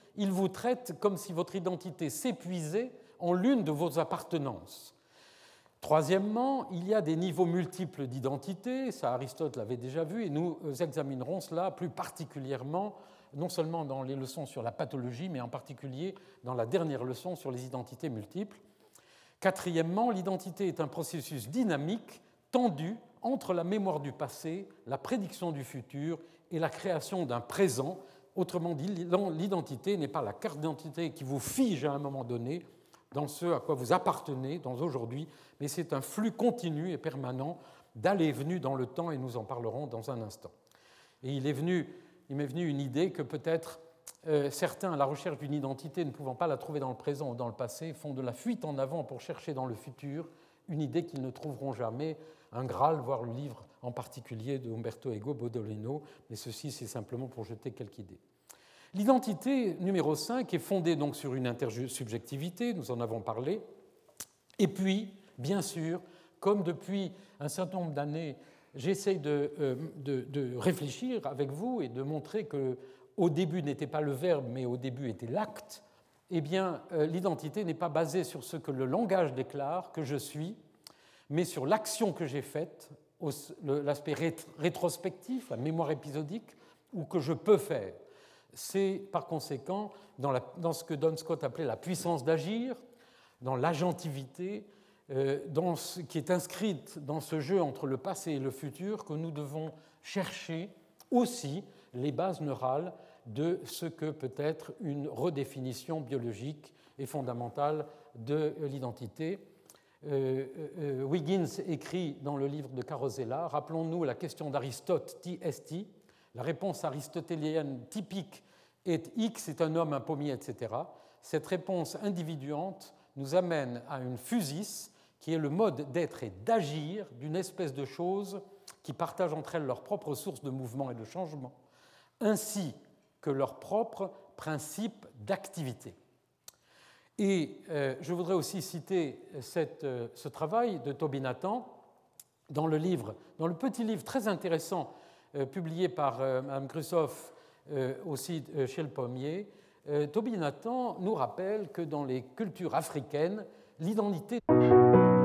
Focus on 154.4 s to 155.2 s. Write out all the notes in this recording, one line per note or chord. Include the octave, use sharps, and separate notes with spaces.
B2 D#4
B2 F#4
F#3 B4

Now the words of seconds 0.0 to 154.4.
Il vous traite comme si votre identité s'épuisait en l'une de vos appartenances. Troisièmement, il y a des niveaux multiples d'identité, ça Aristote l'avait déjà vu, et nous examinerons cela plus particulièrement, non seulement dans les leçons sur la pathologie, mais en particulier dans la dernière leçon sur les identités multiples. Quatrièmement, l'identité est un processus dynamique, tendu, entre la mémoire du passé, la prédiction du futur et la création d'un présent. Autrement dit, l'identité n'est pas la carte d'identité qui vous fige à un moment donné dans ce à quoi vous appartenez dans aujourd'hui, mais c'est un flux continu et permanent d'aller et venu dans le temps, et nous en parlerons dans un instant. Et il m'est venu une idée que peut-être euh, certains, à la recherche d'une identité, ne pouvant pas la trouver dans le présent ou dans le passé, font de la fuite en avant pour chercher dans le futur une idée qu'ils ne trouveront jamais, un Graal, voire le livre en particulier de Umberto Ego Bodolino, mais ceci c'est simplement pour jeter quelques idées. L'identité numéro 5 est fondée donc sur une intersubjectivité, nous en avons parlé, et puis, bien sûr, comme depuis un certain nombre d'années, j'essaye de, euh, de, de, réfléchir avec vous et de montrer que au début n'était pas le verbe, mais au début était l'acte, eh bien, euh, l'identité n'est pas basée sur ce que le langage déclare, que je suis, mais sur l'action que j'ai faite, l'aspect rétrospectif, la mémoire épisodique, ou que je peux faire. C'est par conséquent dans, ce que Don Scott appelait la puissance d'agir, dans l'agentivité, euh, ce qui est inscrite dans ce jeu entre le passé et le futur, que nous devons chercher aussi les bases neurales de ce que peut être une redéfinition biologique et fondamentale de l'identité. Euh, euh, Wiggins écrit dans le livre de Carosella Rappelons-nous la question d'Aristote, TST. La réponse aristotélienne typique est X est un homme, un pommier, etc., cette réponse individuante nous amène à une fusis qui est le mode d'être et d'agir d'une espèce de choses qui partagent entre elles leurs propres sources de mouvement et de changement, ainsi que leurs propres principes d'activité. Et euh, je voudrais aussi citer euh, ce travail de Toby Nathan dans le petit livre très intéressant euh, publié par Mme Grussoff aussi chez le Pommier. Toby Nathan nous rappelle que dans les cultures africaines, l'identité